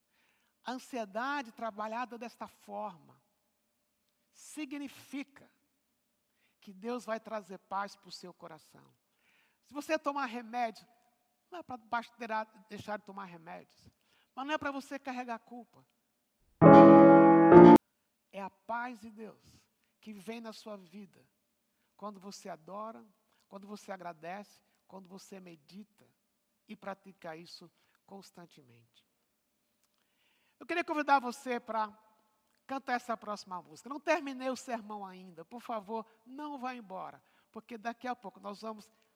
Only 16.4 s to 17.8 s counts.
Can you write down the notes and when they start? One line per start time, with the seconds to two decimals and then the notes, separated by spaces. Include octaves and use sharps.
16.61 E3 G#3 C#4
17.52 F3 A#3 D4